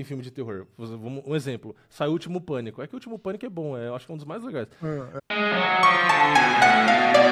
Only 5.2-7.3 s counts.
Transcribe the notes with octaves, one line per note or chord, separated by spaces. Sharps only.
G#3
F3
F#3
F3 C#6
D3 A5
B2 G#5
B2
A2 F#5
B2 F5
B2 D5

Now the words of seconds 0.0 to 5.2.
em filme de terror? Um exemplo. Saiu o Último Pânico. É que o Último Pânico é bom, é, eu acho que é um dos mais legais. É,